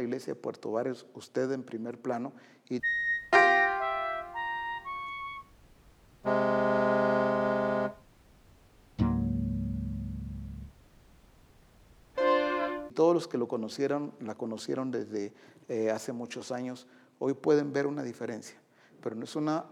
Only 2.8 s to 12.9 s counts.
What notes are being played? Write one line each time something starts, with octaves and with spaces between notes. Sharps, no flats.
A#6
F4 G4 G5 A#6
E5
A#5
C#6
C3 G#3
C#2 G#2 F#3 A#3
D4 F4 C5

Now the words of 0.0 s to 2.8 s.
iglesia de Puerto Barrios, usted en primer plano, y